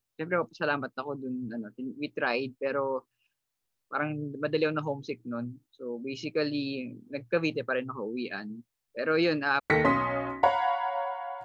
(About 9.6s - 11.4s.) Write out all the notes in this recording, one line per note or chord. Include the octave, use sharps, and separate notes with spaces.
D#2 D#3 A4 A#6 B6 C#7
B1 C#4 C6 D#6 B6
C#5 F5 F#5 A#5 B5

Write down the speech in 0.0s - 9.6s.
syempre salamat ako dun ano, we tried pero parang madali ako na homesick noon. So basically, nagkavite pa rin ako uwian. Pero yun, uh,